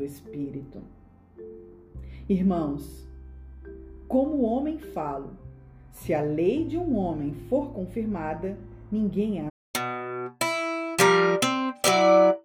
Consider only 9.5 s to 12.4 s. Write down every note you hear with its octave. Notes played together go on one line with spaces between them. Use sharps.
B2
E4
F3 G3 A#4
C4
F#3 G#3 E4 D5